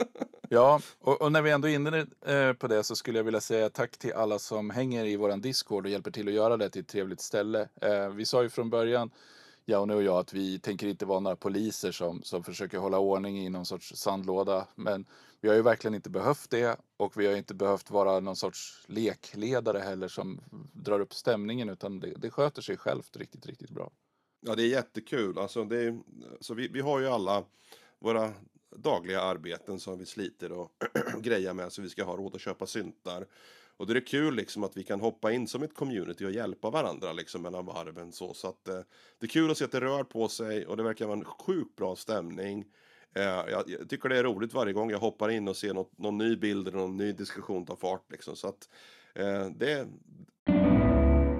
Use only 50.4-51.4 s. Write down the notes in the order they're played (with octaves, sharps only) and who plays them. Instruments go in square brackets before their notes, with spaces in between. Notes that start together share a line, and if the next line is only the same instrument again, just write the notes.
[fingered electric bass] F#3 G3 C#4 [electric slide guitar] D4
[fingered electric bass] A#1 G#2 [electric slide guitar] B3 C#4 E4
[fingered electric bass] C#2